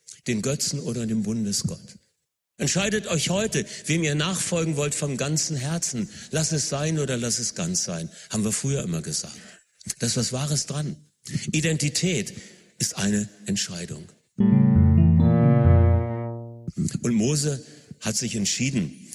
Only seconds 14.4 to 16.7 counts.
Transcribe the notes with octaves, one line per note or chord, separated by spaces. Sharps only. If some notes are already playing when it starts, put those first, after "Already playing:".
Already playing: A2 G3
C#3
F2
E3
A#2 A#3
C#3
F2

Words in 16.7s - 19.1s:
Und Mose hat sich entschieden.